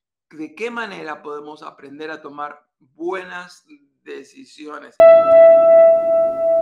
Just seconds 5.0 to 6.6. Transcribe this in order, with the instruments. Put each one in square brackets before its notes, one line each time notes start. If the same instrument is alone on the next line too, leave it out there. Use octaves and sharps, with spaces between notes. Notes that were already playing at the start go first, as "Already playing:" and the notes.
Already playing: [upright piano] E5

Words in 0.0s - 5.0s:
de qué manera podemos aprender a tomar buenas decisiones.